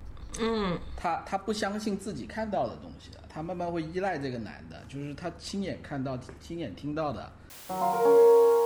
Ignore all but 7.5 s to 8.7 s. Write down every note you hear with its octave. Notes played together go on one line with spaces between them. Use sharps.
F#3
F4
A#4
C#4